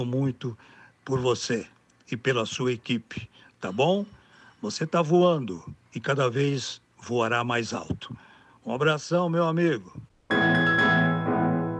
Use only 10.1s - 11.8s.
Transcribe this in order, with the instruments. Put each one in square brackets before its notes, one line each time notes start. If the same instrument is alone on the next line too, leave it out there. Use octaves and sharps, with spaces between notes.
[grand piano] A2 E3 G#3 B3 G#6
G#6
E6
A2 E3 G#3 B3 G#6
A2 E3 G#3 B3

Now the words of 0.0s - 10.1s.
muito por você e pela sua equipe, tá bom? Você está voando e cada vez voará mais alto. Um abração, meu amigo.